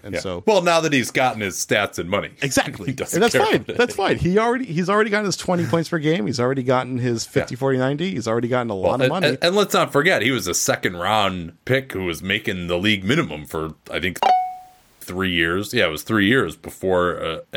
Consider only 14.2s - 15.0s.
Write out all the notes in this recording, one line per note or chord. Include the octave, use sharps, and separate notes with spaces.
F#5 G5 A#5